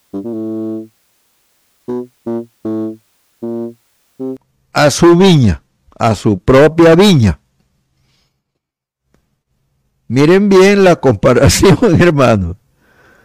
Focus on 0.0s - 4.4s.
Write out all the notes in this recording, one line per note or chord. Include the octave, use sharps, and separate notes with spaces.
G2
A#2
A2
B2
A#2
A2
A#2
C3